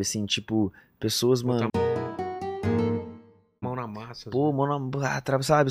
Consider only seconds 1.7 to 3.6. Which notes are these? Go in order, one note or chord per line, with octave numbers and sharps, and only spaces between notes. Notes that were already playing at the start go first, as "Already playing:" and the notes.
B2 G#3 B3 A#4
E4
F#4
G4
G#2 F3 A#3 G#4
A4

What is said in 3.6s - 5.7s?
mão na massa. Pô, mano, ah, tra- sabe?